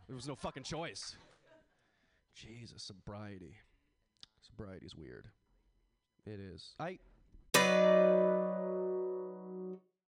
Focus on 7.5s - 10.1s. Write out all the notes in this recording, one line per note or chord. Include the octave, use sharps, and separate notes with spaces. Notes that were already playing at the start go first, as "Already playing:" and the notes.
F#3 D#4 B4 D5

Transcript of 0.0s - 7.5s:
There was no fucking choice. Jesus, sobriety. Sobriety is weird. It is. I.